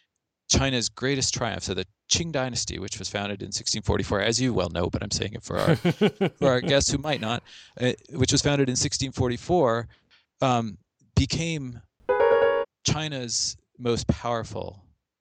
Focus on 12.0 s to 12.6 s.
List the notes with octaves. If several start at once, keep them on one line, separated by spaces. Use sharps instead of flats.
G#4 B4
A#4 C#5
A#4 C#5
A#4 C#5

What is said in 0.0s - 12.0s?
China's greatest triumph, so the Qing Dynasty, which was founded in 1644, as you well know, but I'm saying it for our for our guests who might not, uh, which was founded in 1644, um, became